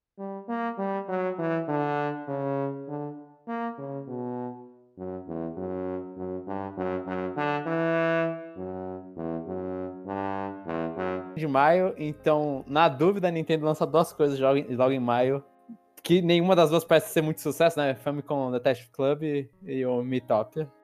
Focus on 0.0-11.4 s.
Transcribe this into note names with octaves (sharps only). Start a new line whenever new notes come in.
G3
A#3
G3
F#3
E3
D3
C#3
D3
A#3
C#3
B2
F#2
E2
F#2
F#2
G2
F#2
F#2
D3
E3
F#2
E2
F#2
G2
E2
F#2